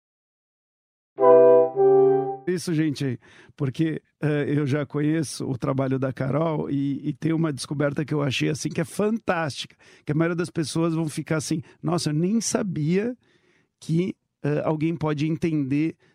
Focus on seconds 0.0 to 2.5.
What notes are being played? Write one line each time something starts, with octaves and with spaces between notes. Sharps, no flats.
C3 E4 G4 B4
C#3 G4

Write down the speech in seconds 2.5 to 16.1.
isso, gente, porque é, eu já conheço o trabalho da Carol e, e tem uma descoberta que eu achei assim que é fantástica, que a maioria das pessoas vão ficar assim, nossa, eu nem sabia que é, alguém pode entender